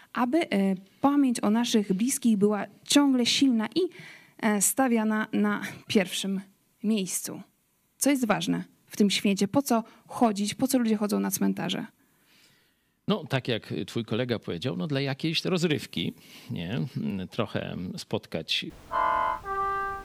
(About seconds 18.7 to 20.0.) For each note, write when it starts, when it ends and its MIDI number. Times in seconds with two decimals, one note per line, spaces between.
18.92 19.34 58
18.92 19.34 62
18.92 19.34 63
18.92 19.34 76
18.92 19.34 83
18.92 19.34 84
19.45 20.01 67